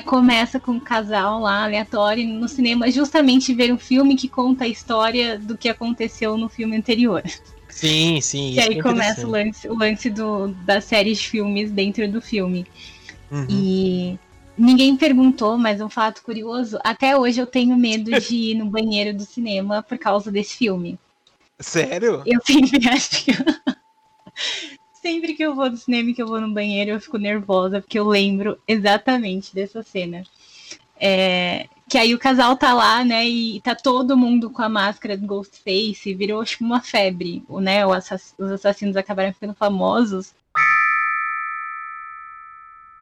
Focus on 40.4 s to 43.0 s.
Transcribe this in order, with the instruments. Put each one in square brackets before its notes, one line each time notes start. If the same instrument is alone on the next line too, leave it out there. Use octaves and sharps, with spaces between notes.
[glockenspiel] D#6 E6 A6 B6 C#7 D7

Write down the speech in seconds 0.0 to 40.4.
começa com um casal lá aleatório no cinema justamente ver um filme que conta a história do que aconteceu no filme anterior. Sim, sim. E aí é começa o lance, o lance do, da série de filmes dentro do filme. Uhum. E ninguém perguntou, mas um fato curioso: até hoje eu tenho medo de ir no banheiro do cinema por causa desse filme. Sério? Eu sempre acho que. sempre que eu vou no cinema e que eu vou no banheiro, eu fico nervosa, porque eu lembro exatamente dessa cena. É, que aí o casal tá lá, né, e tá todo mundo com a máscara do Ghostface, virou tipo uma febre, né, assass os assassinos acabaram ficando famosos.